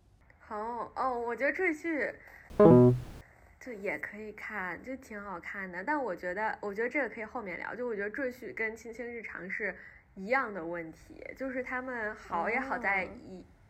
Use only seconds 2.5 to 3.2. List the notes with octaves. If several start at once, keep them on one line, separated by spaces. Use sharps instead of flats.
G#3
E3
B2